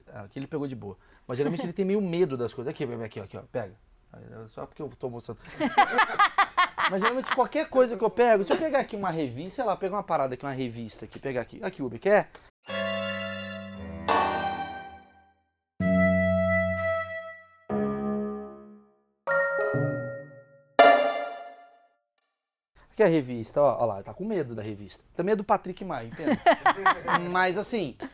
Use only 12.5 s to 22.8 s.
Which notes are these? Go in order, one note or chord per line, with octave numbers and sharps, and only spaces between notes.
G2 C5 C#5 E5 F6 A6
E2
D4 D#4 F#4 G5
F#2 E5
E5
C#2
C#5 D#5 A#5 C#6 F6 A#6
G#4 D#5 B5
B2 D3
D5 F5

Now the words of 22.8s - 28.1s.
Aqui é a revista, ó, ó lá, tá com medo da revista. Também é do Patrick Maia, entende? Mas assim,